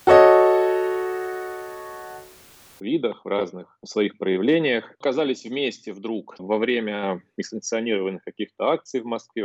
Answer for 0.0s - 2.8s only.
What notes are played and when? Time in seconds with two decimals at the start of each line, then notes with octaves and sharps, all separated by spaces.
0.07 F#4 A4 C#5 D#5